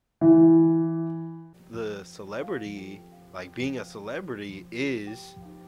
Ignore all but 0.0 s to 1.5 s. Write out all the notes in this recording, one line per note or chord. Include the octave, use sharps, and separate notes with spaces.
E3